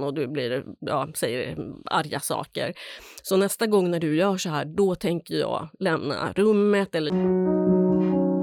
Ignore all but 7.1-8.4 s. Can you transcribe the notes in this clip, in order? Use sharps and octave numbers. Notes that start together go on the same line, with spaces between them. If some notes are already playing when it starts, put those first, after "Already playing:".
Already playing: F#3
F#4
D#4
F#3
D#3
C#4